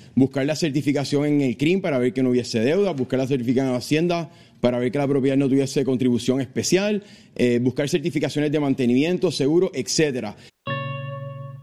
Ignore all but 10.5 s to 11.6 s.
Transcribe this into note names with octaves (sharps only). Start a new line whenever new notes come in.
A#2 C#3 C#5 A6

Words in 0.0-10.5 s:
buscar la certificación en el CRIM para ver que no hubiese deuda, buscar la certificación en Hacienda para ver que la propiedad no tuviese contribución especial, eh, buscar certificaciones de mantenimiento, seguro, etcétera.